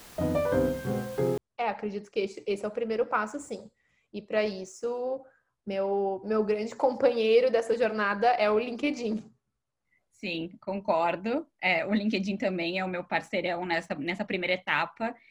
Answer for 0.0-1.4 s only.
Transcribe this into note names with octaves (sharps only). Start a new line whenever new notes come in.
F2 D#3 B3 D#5
D5
B4
C2 C3 D#3 G3 B3 C5
B2 G#3 C4
C3 F3 C4 G#4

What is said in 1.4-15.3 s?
é, acredito que esse é o primeiro passo, sim. E para isso, meu, meu grande companheiro dessa jornada é o LinkedIn. Sim, concordo. É, o LinkedIn também é o meu parceirão nessa, nessa primeira etapa.